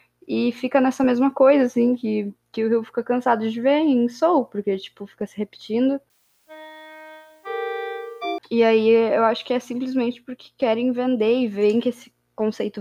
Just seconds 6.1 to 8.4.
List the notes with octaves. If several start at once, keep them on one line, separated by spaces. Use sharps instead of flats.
D#4
G4 A4 A#4 D6
E4 G4 F5 D6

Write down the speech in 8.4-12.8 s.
E aí eu acho que é simplesmente porque querem vender e veem que esse conceito